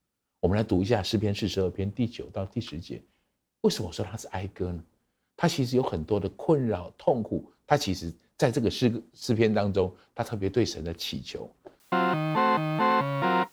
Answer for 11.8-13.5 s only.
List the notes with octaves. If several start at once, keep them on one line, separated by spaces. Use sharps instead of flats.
F#3 C4 F4
D#3
A3 C4 F#4 C5
D#3
A3 C4 F#4 C5
C#3
F#3 C4 F4 A#4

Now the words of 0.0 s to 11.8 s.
我们来读一下诗篇四十二篇第九到第十节。为什么说它是哀歌呢？它其实有很多的困扰、痛苦。它其实在这个诗诗篇当中，他特别对神的祈求：